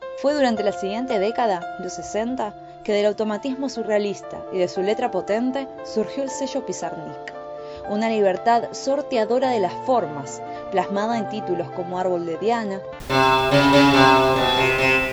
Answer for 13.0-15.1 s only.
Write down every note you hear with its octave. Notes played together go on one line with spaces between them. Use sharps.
C3
C#3
C#3
C3
B2
C3
C3